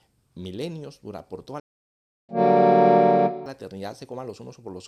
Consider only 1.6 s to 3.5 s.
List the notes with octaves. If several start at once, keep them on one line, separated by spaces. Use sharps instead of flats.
D3 F#3 G3 A#3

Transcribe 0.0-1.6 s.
milenios, por toda